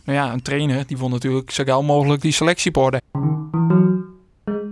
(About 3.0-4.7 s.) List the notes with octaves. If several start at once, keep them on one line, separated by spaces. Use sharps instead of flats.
C#3
D#3
E3
F#3
G#3